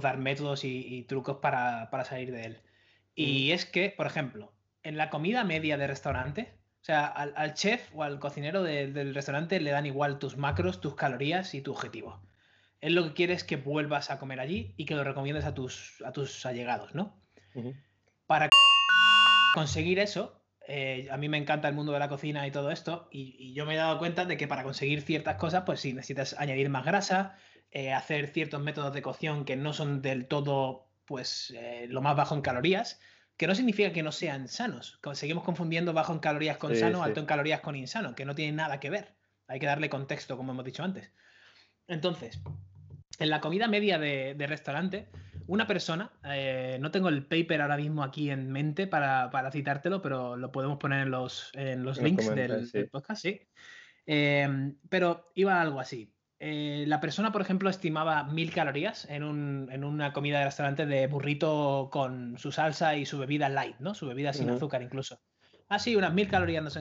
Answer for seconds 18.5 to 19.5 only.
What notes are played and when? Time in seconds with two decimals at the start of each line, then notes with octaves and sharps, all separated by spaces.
18.52 C#6 F7
18.89 F#6
19.26 C#6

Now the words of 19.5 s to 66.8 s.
conseguir eso, eh, a mí me encanta el mundo de la cocina y todo esto, y, yo me he dado cuenta de que para conseguir ciertas cosas, pues sí, necesitas añadir más grasa, eh, hacer ciertos métodos de cocción que no son del todo, pues, eh, lo más bajo en calorías, que no significa que no sean sanos. Seguimos confundiendo bajo en calorías con sano, alto en calorías con insano, que no tiene nada que ver. Hay que darle contexto, como hemos dicho antes. Entonces, en la comida media de, restaurante, una persona, eh, no tengo el paper ahora mismo aquí en mente para, citártelo, pero lo podemos poner en los, en los links del, podcast, sí. Eh, pero iba algo así. Eh, la persona, por ejemplo, estimaba mil calorías en, una comida de restaurante de burrito con su salsa y su bebida light, ¿no? Su bebida sin azúcar incluso. Ah, sí, unas mil calorías, no sé,